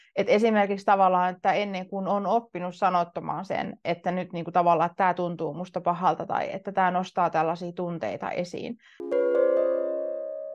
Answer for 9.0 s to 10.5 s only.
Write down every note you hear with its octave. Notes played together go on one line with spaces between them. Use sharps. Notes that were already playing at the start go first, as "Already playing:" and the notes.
Already playing: C#4 F4 G#4
B4 C#5
C5 D5
C#5 D#5